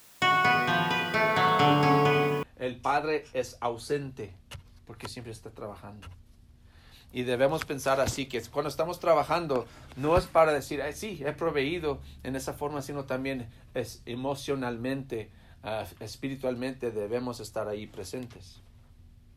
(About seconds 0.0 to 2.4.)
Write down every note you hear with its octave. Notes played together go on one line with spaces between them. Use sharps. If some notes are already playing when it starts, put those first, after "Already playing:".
F#4
B3
F3
B4
A3
F#3
D3
C#4
B3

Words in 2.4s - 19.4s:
El Padre es ausente porque siempre está trabajando. Y debemos pensar así, que cuando estamos trabajando, no es para decir, sí, he proveído en esa forma, sino también es emocionalmente, uh, espiritualmente debemos estar ahí presentes.